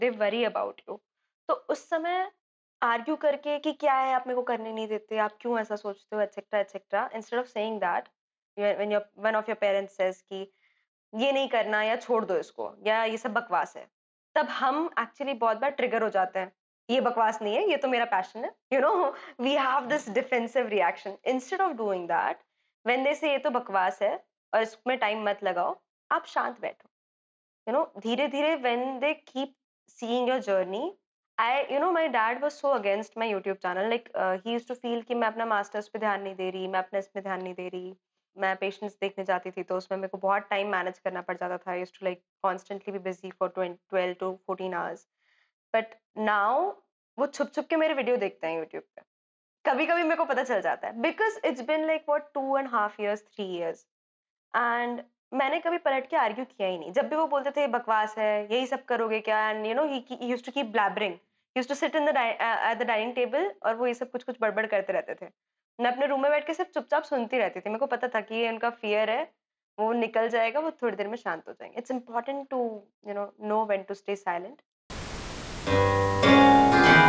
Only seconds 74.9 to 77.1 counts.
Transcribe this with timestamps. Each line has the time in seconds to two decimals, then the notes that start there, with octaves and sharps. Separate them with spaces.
75.67 G2
76.22 A#2 F#3 G#3 C#4 F4
76.72 F4 G4 G#4
76.84 E2 D#3 F#5 G5 B5 C6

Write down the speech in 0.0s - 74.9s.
They worry about you. तो उस समय argue करके कि क्या है आप मेरे को करने नहीं देते आप क्यों ऐसा सोचते हो etcetera etcetera instead of saying that when your one of your parents says कि ये नहीं करना या छोड़ दो इसको या ये सब बकवास है तब हम एक्चुअली बहुत बार ट्रिगर हो जाते हैं ये बकवास नहीं है ये तो मेरा पैशन है you know we have this defensive reaction instead of doing that when they say ये तो बकवास है और इसमें टाइम मत लगाओ, आप शांत बैठो। यू नो धीरे धीरे when they keep seeing your journey I you know my dad was so against my YouTube channel like he used to feel कि मैं अपना मास्टर्स पे ध्यान नहीं दे रही, मैं अपने इसमें ध्यान नहीं दे रही, मैं पेशेंट्स देखने जाती थी तो उसमें मेरे को बहुत टाइम मैनेज करना पड़ जाता था। Used to like constantly be busy for twelve to fourteen hours but now वो छुप छुप के मेरे वीडियो देखते हैं यूट्यूब पे। कभी कभी मेरे को पता चल जाता है। Because it's been like what two and half years three years and मैंने कभी पलट के आर्ग्यू किया ही नहीं। जब भी वो बोलते थे, बकवास है, यही सब करोगे क्या? And you know he used to keep blabbering used to sit in the at the dining table और वो ये सब कुछ कुछ बड़बड़ करते रहते थे। मैं अपने रूम में बैठ के सिर्फ़ चुपचाप सुनती रहती थी। मेरे को पता था कि ये उनका फियर है, वो निकल जाएगा, वो थोड़ी देर में शांत हो जाएँगे। It's important to you know know when to stay silent